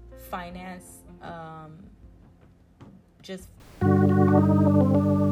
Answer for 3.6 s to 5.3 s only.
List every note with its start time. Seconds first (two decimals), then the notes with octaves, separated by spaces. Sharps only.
3.81 G2 D3 F#4
4.09 F#4
4.28 D4
4.38 D#4
4.67 D4
4.81 C4
4.95 D4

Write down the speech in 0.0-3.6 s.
finance um, just